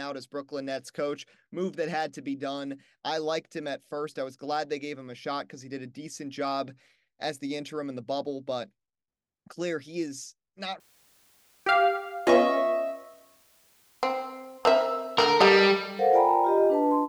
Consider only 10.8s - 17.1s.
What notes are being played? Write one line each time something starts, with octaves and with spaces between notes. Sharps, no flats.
G4 F5
B3 C#4 F4 D#5 E5 C#6
C4
C4 A#4 E5
D3 E3 A3 A#4
G3 G4 A4 D#5
A4 A#4 C5 F5 F#5
F4 D5 G5 G#5 A#5 B5
F4 G4 D#5
D4 B4 A5
C6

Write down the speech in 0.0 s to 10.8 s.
out as Brooklyn Nets coach, move that had to be done. I liked him at first. I was glad they gave him a shot because he did a decent job as the interim in the bubble, but clear he is not